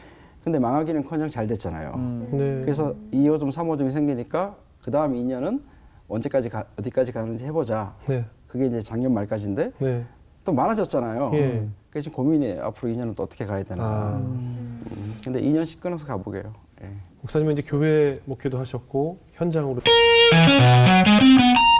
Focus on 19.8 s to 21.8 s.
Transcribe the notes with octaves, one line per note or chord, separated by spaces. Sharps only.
A#4
E3
C#4
B2
F#3
G#3
C4
B3
A#5